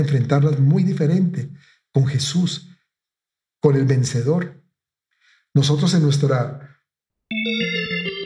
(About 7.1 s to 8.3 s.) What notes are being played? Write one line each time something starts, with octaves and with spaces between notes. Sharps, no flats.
A3
A#4
F3
A4
F3
G4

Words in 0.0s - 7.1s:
enfrentarlas muy diferente con Jesús, con el vencedor. Nosotros en nuestra